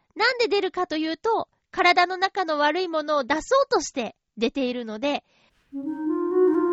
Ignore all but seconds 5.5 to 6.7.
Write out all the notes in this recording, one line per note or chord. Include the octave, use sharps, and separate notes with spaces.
C#4
D#4
F4
F#4
D#4
F4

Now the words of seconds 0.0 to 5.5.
なんで出るかというと、体の中の悪いものを出そうとして出ているので、